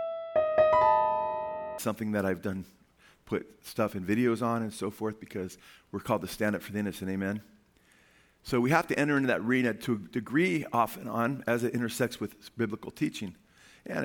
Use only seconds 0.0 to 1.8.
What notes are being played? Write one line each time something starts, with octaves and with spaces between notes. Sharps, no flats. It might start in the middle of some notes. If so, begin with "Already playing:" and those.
Already playing: E5
D#5
D#5
B5
A5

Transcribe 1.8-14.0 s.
something that I've done, put stuff in videos on and so forth because we're called to stand up for the innocent. Amen. So we have to enter into that arena to a degree off and on as it intersects with biblical teaching. And